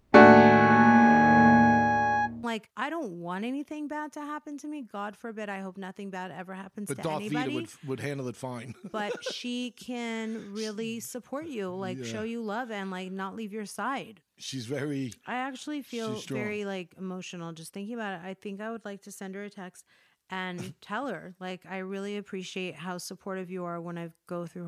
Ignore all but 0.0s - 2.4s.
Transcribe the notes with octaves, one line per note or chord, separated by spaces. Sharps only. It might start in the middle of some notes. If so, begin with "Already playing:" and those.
D#2 A2 A3 D4 F#4 G#5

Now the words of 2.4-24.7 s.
Like, I don't want anything bad to happen to me. God forbid. I hope nothing bad ever happens But to Darth anybody. would, would handle it fine. but she can really support you, like show you love and like not leave your side. She's very. I actually feel very like emotional just thinking about it. I think I would like to send her a text and tell her like I really appreciate how supportive you are when I go through